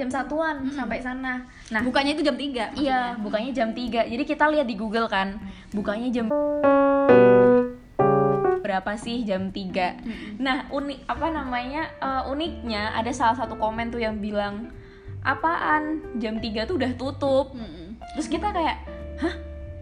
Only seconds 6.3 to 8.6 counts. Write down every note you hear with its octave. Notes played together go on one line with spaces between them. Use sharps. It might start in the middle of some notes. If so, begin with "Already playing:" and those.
Already playing: D4
C#4
B2 G3 B3
C#3 G3 G4
F#4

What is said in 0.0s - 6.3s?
jam satuan sampai sana. Nah, bukanya itu jam 3 Iya, bukanya jam 3. Jadi kita lihat di Google kan, bukanya jam